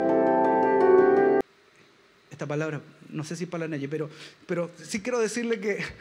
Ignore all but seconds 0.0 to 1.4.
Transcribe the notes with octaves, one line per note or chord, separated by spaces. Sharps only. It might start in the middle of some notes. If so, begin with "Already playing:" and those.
Already playing: A2 E3 G3 C4 E4 G4
A4
G4
G4
G4
F#4
D3 A3 G4
G4